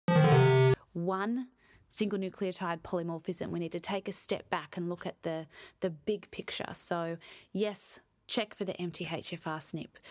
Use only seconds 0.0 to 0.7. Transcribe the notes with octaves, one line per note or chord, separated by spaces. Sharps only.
F3
D#3
D3
C3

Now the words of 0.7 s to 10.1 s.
one single nucleotide polymorphism. We need to take a step back and look at the, the big picture. So, yes, check for the MTHFR SNP.